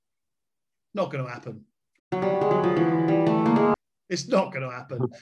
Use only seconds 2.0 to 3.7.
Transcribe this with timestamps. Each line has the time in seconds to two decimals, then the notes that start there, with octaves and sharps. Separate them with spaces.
2.12 F#3
2.22 G3
2.41 G#3
2.51 F#3
2.64 F3
2.76 E3
3.08 G3
3.27 A3
3.46 A#3
3.56 G#3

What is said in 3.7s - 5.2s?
It's not going to happen.